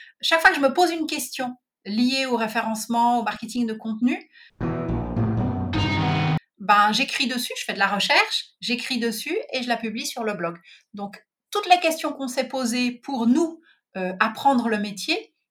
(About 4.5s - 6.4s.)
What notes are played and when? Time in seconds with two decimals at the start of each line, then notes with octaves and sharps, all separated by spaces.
4.61 B2 E3
4.88 A#1
5.16 A2 C3 A#3
5.37 F#2 B2
5.74 G2 C3 D#4 A#5
5.97 D#3 B3